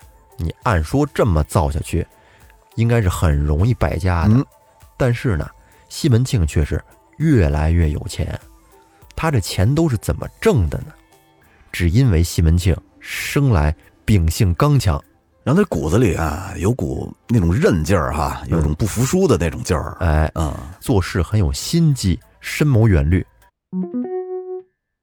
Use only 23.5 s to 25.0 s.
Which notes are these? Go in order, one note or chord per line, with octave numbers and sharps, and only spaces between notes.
F#3
F4
B3
F#4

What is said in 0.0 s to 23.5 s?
你按说这么造下去，应该是很容易败家的。嗯但是呢，西门庆却是越来越有钱。他这钱都是怎么挣的呢？只因为西门庆生来秉性刚强，然后他骨子里啊有股那种韧劲儿哈，有种不服输的那种劲儿。哎，嗯，做事很有心机，深谋远虑，